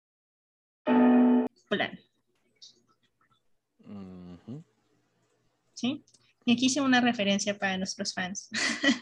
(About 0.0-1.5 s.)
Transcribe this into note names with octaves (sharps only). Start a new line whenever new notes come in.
B3 D4 F#4 A4 D#5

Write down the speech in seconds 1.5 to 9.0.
plan. ¿Sí? Y aquí hice una referencia para nuestros fans.